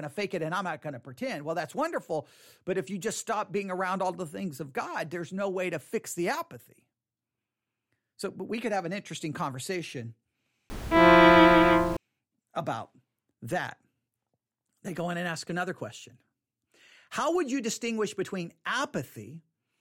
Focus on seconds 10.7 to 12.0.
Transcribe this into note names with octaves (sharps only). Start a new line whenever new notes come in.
F3 E4